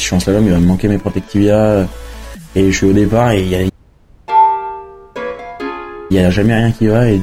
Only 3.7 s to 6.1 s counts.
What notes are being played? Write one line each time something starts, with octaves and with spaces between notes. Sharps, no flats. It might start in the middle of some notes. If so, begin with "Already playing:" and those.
G4 A#4 F5 A5
E3 A#3 B4 C#5
F5
C#4 F4 G#4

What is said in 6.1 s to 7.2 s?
y a, jamais rien qui va et